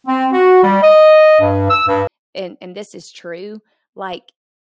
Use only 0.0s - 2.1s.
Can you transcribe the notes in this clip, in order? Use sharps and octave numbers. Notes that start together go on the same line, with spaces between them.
C4
F#4
G3
D#5
G2
E6
G2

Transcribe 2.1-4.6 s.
and, and this is true, like